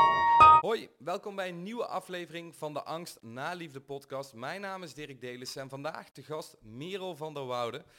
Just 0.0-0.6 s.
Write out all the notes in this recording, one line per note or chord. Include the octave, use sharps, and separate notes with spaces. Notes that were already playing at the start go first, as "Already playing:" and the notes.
Already playing: A#5 C#6
D#6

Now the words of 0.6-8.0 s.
Hoi, welkom bij een nieuwe aflevering van de Angst na Liefde podcast. Mijn naam is Dirk Delis en vandaag de gast Merel van der Woude.